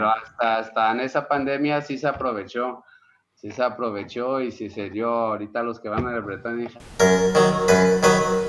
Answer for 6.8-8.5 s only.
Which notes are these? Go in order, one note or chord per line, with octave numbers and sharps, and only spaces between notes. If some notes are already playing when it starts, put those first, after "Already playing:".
F#2 A#4
D#3 F#3
F#2 B4
D#3 F#3 B4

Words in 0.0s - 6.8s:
Pero hasta, hasta en esa pandemia sí se aprovechó sí se aprovechó y si se dio ahorita los que van a Bretón y dije,